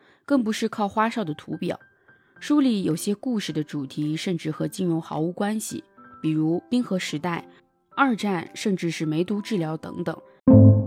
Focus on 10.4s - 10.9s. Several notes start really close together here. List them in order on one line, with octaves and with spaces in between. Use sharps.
C4 A3 G#2